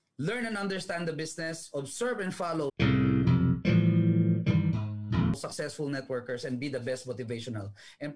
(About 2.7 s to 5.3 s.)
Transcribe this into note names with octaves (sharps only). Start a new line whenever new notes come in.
C2 A2 C#3
B1 F2 C3
A2 E3 F3 G3
G2 D#3 E3 G3
G#2
D#1 G#1 F2 G#2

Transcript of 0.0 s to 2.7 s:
learn and understand the business, observe and follow